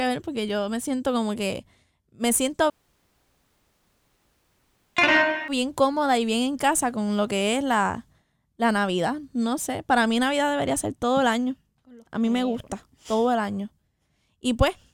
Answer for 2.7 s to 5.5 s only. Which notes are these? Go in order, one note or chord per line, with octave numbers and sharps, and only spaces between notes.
F4
D4
D#4